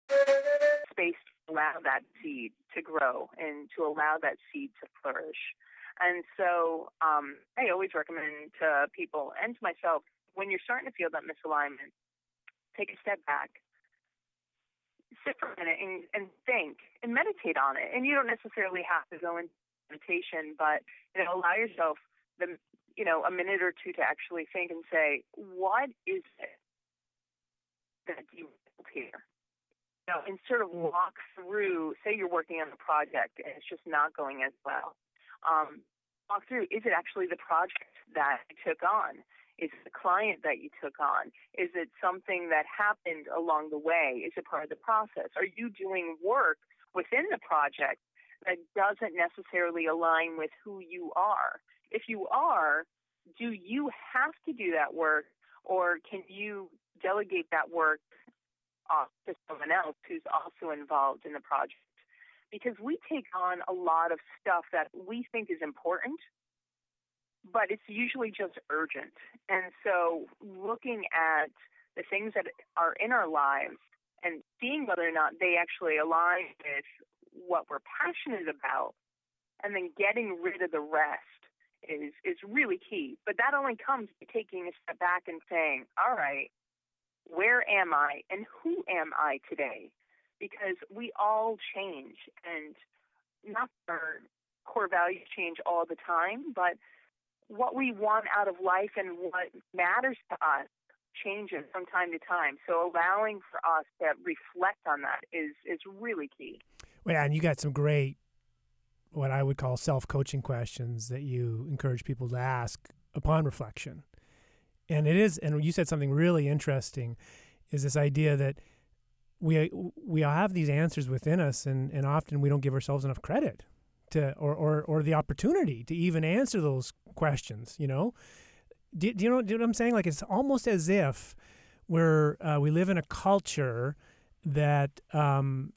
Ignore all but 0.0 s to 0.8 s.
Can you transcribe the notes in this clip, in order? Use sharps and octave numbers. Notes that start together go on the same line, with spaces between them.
C#5
C#5
D5
D5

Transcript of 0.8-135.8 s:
space to allow that seed to grow and to allow that seed to flourish. And so um, I always recommend to people and to myself when you're starting to feel that misalignment, take a step back, sit for a minute and, and think and meditate on it. And you don't necessarily have to go into meditation, but you know, allow yourself the you know a minute or two to actually think and say, what is it that you here? Know, and sort of walk through. Say you're working on a project and it's just not going as well. Um, walk through. Is it actually the project that you took on? Is it the client that you took on? Is it something that happened along the way? Is it part of the process? Are you doing work within the project that doesn't necessarily align with who you are? If you are, do you have to do that work or can you delegate that work off to someone else who's also involved in the project? Because we take on a lot of stuff that we think is important but it's usually just urgent. And so looking at the things that are in our lives and seeing whether or not they actually align with what we're passionate about and then getting rid of the rest is is really key. But that only comes by taking a step back and saying, "All right, where am I and who am I today?" Because we all change and not our core values change all the time, but what we want out of life and what matters to us changes from time to time. So allowing for us to reflect on that is is really key. Well, yeah, and you got some great what I would call self-coaching questions that you encourage people to ask upon reflection. And it is and you said something really interesting is this idea that we we have these answers within us and and often we don't give ourselves enough credit to or, or or the opportunity to even answer those questions you know? Do, do you know what i'm saying? Like it's almost as if we're uh, we live in a culture that um,